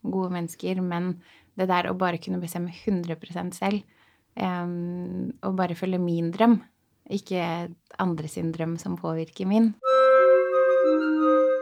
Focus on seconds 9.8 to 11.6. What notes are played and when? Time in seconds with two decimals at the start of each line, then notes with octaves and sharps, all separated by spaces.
9.84 C5 E6
10.18 F#4
10.52 C5 D#6
10.68 D#6
10.84 D#4 E6
11.02 F6
11.17 C5 D#6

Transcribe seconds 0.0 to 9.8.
gode mennesker, men det der å bare kunne bestemme 100 selv, og bare følge min drøm, ikke andre sin drøm som påvirker min.